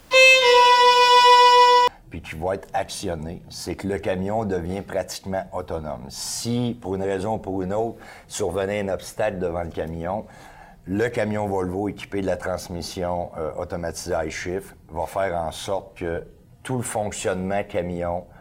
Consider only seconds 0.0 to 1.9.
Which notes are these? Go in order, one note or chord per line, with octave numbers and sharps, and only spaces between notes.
C5
B4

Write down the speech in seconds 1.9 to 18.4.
puis qui va être actionné, c'est que le camion devient pratiquement autonome. Si, pour une raison ou pour une autre, survenait un obstacle devant le camion, le camion Volvo équipé de la transmission euh, automatisée iShift va faire en sorte que tout le fonctionnement camion